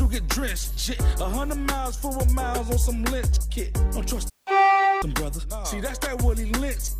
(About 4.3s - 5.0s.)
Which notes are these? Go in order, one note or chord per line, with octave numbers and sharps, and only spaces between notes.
G4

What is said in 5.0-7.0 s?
them, brother. See, that's that Willie Lynch